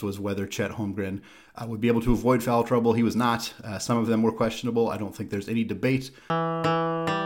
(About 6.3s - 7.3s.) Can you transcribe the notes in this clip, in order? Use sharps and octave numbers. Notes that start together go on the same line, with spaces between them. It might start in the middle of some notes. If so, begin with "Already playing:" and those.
Already playing: E3
E3
G3